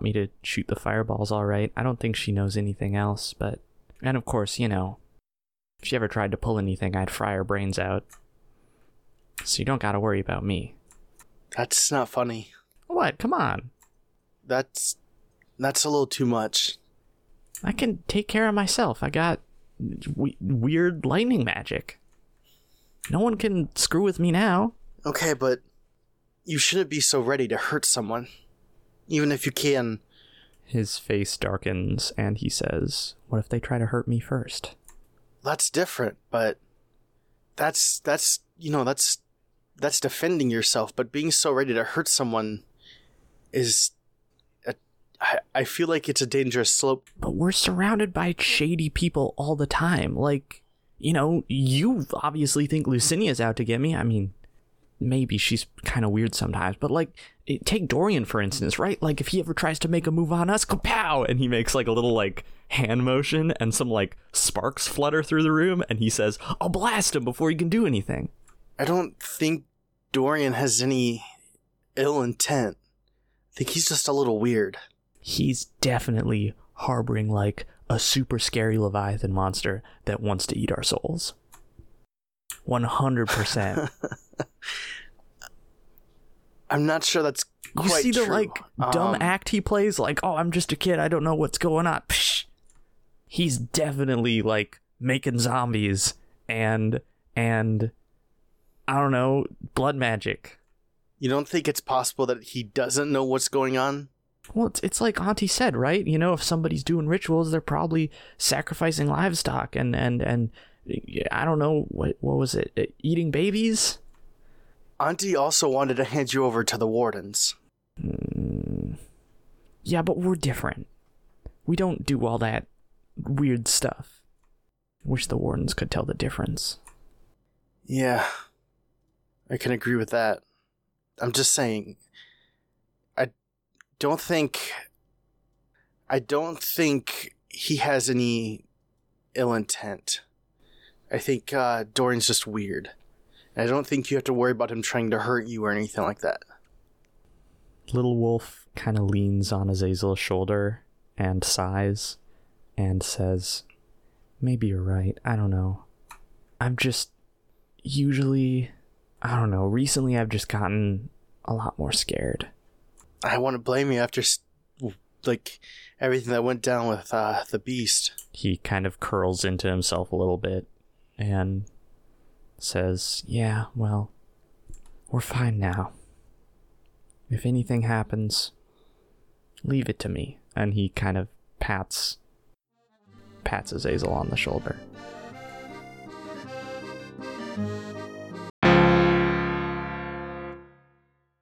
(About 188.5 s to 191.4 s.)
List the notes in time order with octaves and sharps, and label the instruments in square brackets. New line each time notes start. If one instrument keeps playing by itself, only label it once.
[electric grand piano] C#2 F3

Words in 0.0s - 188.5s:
me to shoot the fireballs all right. I don't think she knows anything else, but. And of course, you know, if she ever tried to pull anything, I'd fry her brains out. So you don't gotta worry about me. That's not funny. What? Come on. That's that's a little too much. I can take care of myself. I got we- weird lightning magic. No one can screw with me now. Okay, but you shouldn't be so ready to hurt someone, even if you can. His face darkens and he says, What if they try to hurt me first? That's different, but that's that's you know that's that's defending yourself. But being so ready to hurt someone is. I, I feel like it's a dangerous slope. But we're surrounded by shady people all the time. Like, you know, you obviously think Lucinia's out to get me. I mean, maybe she's kind of weird sometimes, but like, it, take Dorian for instance, right? Like, if he ever tries to make a move on us, kapow! And he makes like a little like hand motion and some like sparks flutter through the room, and he says, I'll blast him before he can do anything. I don't think Dorian has any ill intent. I think he's just a little weird. He's definitely harboring like a super scary Leviathan monster that wants to eat our souls. 100%. I'm not sure that's You see the true. like dumb Um, act he plays, like, oh, I'm just a kid, I don't know what's going on. Psh. He's definitely like making zombies and and I don't know, blood magic. You don't think it's possible that he doesn't know what's going on? Well, it's, it's like Auntie said, right? You know, if somebody's doing rituals, they're probably sacrificing livestock and and and I don't know what what was it, eating babies. Auntie also wanted to hand you over to the wardens. Hmm. Yeah, but we're different. We don't do all that weird stuff. Wish the wardens could tell the difference. Yeah, I can agree with that. I'm just saying, don't think, I don't think he has any ill intent. I think uh, Dorian's just weird. I don't think you have to worry about him trying to hurt you or anything like that. Little Wolf kind of leans on Azazel's shoulder and sighs and says, Maybe you're right. I don't know. I've just usually, I don't know, recently I've just gotten a lot more scared. I want to blame you after, like, everything that went down with uh, the beast. He kind of curls into himself a little bit and says, Yeah, well, we're fine now. If anything happens, leave it to me. And he kind of pats pats Azazel on the shoulder.